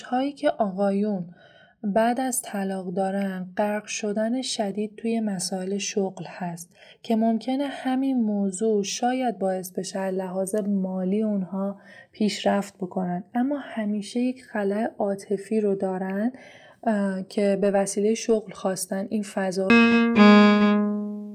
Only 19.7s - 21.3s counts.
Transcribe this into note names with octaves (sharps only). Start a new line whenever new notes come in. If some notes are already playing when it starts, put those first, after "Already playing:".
Already playing: A#3
G#3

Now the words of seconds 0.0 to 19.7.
هایی که آقایون بعد از طلاق دارن غرق شدن شدید توی مسائل شغل هست که ممکنه همین موضوع شاید باعث بشه لحاظ مالی اونها پیشرفت بکنن. اما همیشه یک خلای عاطفی رو دارن. که به وسیله شغل خواستن این فضا